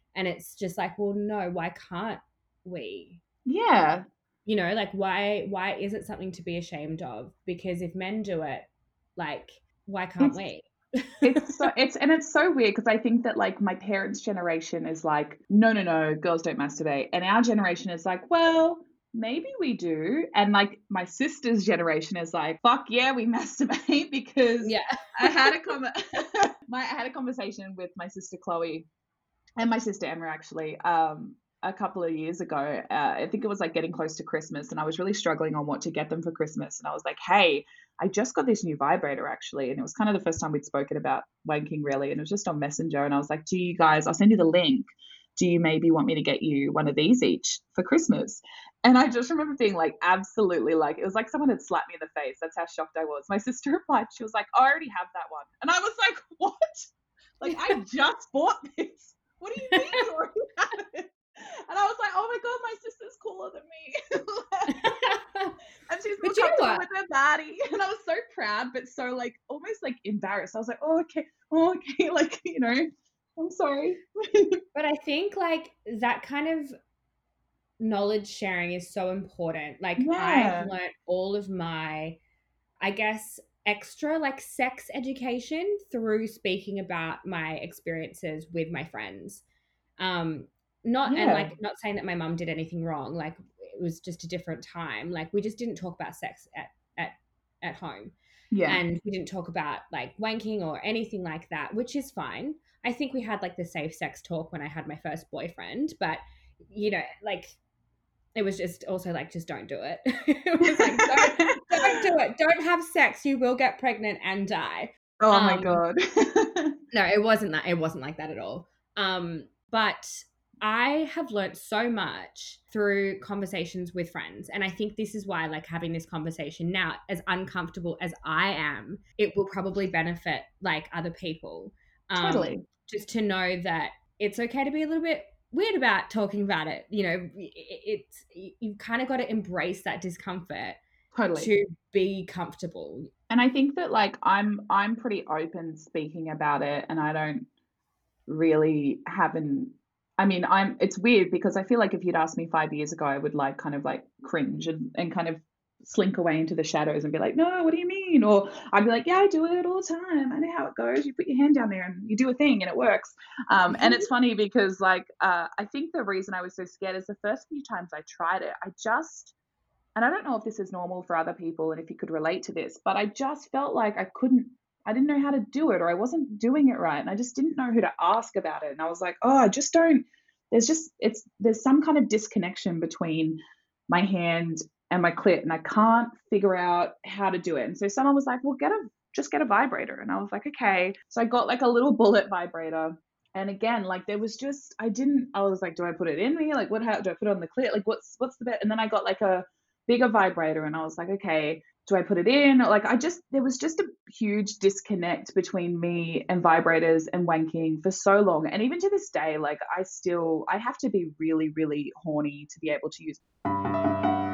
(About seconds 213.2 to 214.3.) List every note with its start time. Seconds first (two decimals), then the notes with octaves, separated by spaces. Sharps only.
213.45 G2 B5
213.65 G2
213.74 E5
213.84 G2
214.03 G2 F#5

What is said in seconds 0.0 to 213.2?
and it's just like well no why can't we Yeah. you know like why why is it something to be ashamed of because if men do it like why can't It's- we it's so it's and it's so weird because I think that like my parents' generation is like, no, no, no, girls don't masturbate, and our generation is like, well, maybe we do, and like my sister's generation is like, fuck yeah, we masturbate because yeah. I had a com- my I had a conversation with my sister Chloe and my sister Emma actually um a couple of years ago. Uh, I think it was like getting close to Christmas, and I was really struggling on what to get them for Christmas. And I was like, "Hey, I just got this new vibrator actually," and it was kind of the first time we'd spoken about wanking really, and it was just on Messenger. And I was like, "Do you guys? I'll send you the link. Do you maybe want me to get you one of these each for Christmas?" And I just remember being like, absolutely like it was like someone had slapped me in the face. That's how shocked I was. My sister replied, she was like, "I already have that one," and I was like, "What? Like I just bought this." What do you mean you already have it? And I was like, oh my god, my sister's cooler than me. and she's more But you know comfortable what? with her body. And I was so proud, but so like almost like embarrassed. I was like, oh okay, oh okay, like, you know, I'm sorry. but i think like that kind of knowledge sharing is so important like Yeah. i've learned all of my i guess extra like sex education through speaking about my experiences with my friends um not and like not saying that my mum did anything wrong like it was just a different time like we just didn't talk about sex at at home. Yeah. and we didn't talk about like wanking or anything like that which is fine. I think we had like the safe sex talk when i had my first boyfriend but you know like it was just also like just don't do it. It was like don't, don't do it. Don't have sex. You will get pregnant and die. Oh my um, god. no it wasn't that it wasn't like that at all. Um but i have learnt so much through conversations with friends and i think this is why like having this conversation now as uncomfortable as i am it will probably benefit like other people um, totally. just to know that it's okay to be a little bit weird about talking about it you know it's you've kind of got to embrace that discomfort Totally. to be comfortable and I think that like I'm I'm pretty open speaking about it and I don't really haven't I mean I'm it's weird because I feel like if you'd asked me five years ago I would like kind of like cringe and, and kind of slink away into the shadows and be like, no, what do you mean? Or I'd be like, yeah, I do it all the time. I know how it goes. You put your hand down there and you do a thing and it works. Um, and it's funny because like uh, I think the reason I was so scared is the first few times I tried it, I just and I don't know if this is normal for other people and if you could relate to this, but I just felt like I couldn't, I didn't know how to do it or I wasn't doing it right. And I just didn't know who to ask about it. And I was like, oh, I just don't, there's just it's there's some kind of disconnection between my hand and my clit and I can't figure out how to do it. And so someone was like, well, get a just get a vibrator. And I was like, okay. So I got like a little bullet vibrator. And again, like there was just I didn't I was like, do I put it in me? Like what how do I put it on the clit? Like what's what's the bit? And then I got like a bigger vibrator and I was like, okay, do I put it in? Like I just there was just a huge disconnect between me and vibrators and wanking for so long. And even to this day, like I still I have to be really, really horny to be able to use